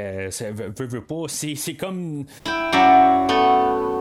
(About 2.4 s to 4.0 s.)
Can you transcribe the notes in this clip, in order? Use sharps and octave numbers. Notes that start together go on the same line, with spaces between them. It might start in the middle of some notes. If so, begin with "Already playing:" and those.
E4 G5
F#2 F#3 E4 F#4 D5 E5
A3 B3 A4